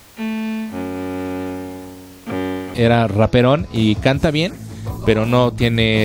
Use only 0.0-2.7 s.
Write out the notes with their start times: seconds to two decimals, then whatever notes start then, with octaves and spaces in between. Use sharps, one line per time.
0.17 A3
0.73 F#2
2.26 F#2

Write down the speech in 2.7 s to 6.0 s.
era raperón y canta bien pero no tiene